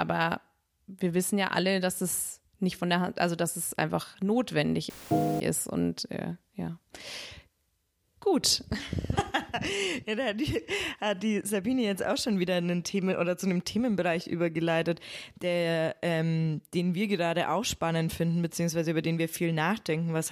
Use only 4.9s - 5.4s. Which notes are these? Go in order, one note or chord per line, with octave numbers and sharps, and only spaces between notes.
D#3 G#3 B3 F5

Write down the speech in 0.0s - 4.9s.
Aber wir wissen ja alle, dass es nicht von der Hand, also dass es einfach notwendig